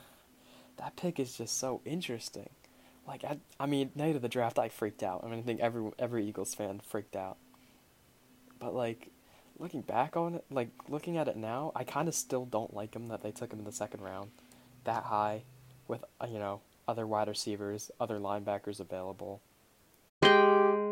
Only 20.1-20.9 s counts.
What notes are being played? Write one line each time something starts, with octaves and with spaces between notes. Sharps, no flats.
G#3 G4 G5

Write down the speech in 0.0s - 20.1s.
that pick is just so interesting. Like I, I mean, night of the draft, I freaked out. I mean, I think every every Eagles fan freaked out. But like, looking back on it, like looking at it now, I kind of still don't like him that they took him in the second round, that high, with uh, you know other wide receivers, other linebackers available.